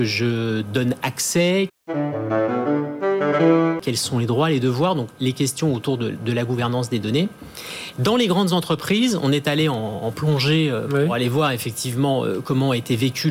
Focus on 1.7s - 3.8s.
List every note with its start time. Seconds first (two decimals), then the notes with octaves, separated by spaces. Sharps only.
1.88 E3
1.93 D3
2.12 A2
2.29 A2
2.48 B2
2.65 D3
3.02 G3
3.20 D3
3.33 D3
3.39 E3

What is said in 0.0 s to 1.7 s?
je donne accès,